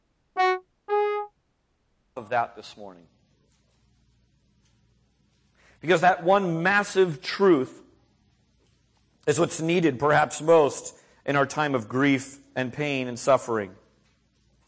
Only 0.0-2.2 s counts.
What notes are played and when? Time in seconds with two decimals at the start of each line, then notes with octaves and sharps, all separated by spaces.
0.37 F#4
0.88 G#4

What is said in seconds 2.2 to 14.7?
of that this morning. Because that one massive truth is what's needed perhaps most in our time of grief and pain and suffering.